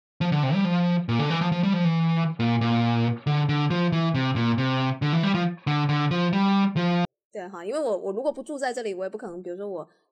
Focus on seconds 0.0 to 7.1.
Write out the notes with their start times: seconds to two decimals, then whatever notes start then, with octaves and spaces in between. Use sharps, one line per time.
0.21 F3
0.32 D3
0.43 C3
0.54 G3
0.65 F3
1.09 A#2
1.19 D3
1.30 E3
1.41 F3
1.52 F3
1.63 G3
1.73 F3
1.85 E3
2.40 A#2
2.61 A#2
3.27 D3
3.49 D3
3.70 F3
3.92 E3
4.14 C3
4.36 A#2
4.58 C3
5.02 D3
5.13 E3
5.23 G3
5.35 F3
5.67 D3
5.89 D3
6.11 F3
6.33 G3
6.76 F3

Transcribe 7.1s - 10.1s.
对哈，因为我我如果不住在这里，我也不可能，比如说我